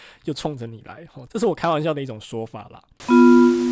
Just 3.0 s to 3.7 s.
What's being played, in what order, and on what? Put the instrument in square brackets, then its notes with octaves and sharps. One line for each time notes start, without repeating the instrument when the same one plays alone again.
[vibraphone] B3 F4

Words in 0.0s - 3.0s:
就冲着你来哦，这是我开玩笑的一种说法啦。